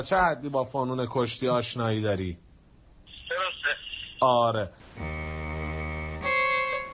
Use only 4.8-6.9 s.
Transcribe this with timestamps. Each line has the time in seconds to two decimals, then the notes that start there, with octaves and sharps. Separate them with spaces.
4.97 D#2
6.23 C5 C#5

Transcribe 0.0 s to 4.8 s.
چه حدی با فنون کشتی آشنایی داری؟ آره.